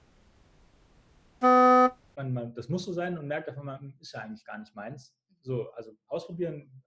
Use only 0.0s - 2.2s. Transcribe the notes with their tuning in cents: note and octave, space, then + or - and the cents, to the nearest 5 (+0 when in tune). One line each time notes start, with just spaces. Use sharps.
B3 +35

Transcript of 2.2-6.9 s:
man, das muss so sein und merkt auf einmal, hm, ist ja eigentlich gar nicht meins. So, also ausprobieren,